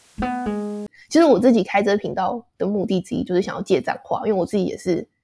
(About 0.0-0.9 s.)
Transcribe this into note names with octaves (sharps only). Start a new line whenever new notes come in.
G#3
B3
G#3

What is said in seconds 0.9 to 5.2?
其实我自己开这个频道的目的之一就是想要戒脏话，因为我自己也是。